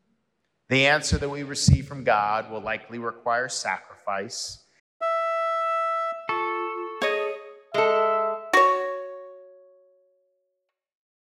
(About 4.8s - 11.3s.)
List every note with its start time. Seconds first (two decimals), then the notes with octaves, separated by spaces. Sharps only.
5.01 E5
6.29 F4 A4 C#6
7.02 G#4 C#5 D#5
7.74 G#3 A4 E5
8.53 F#4 C#5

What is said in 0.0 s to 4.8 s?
The answer that we receive from God will likely require sacrifice,